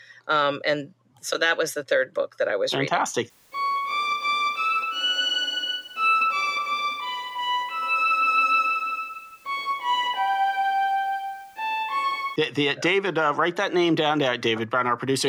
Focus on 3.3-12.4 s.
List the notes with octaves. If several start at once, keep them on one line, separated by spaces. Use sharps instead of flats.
C#6
D6
D6
E6
F#6
E6
D6
D6
B5
B5
E6
C#6
B5
G5
A5
C#6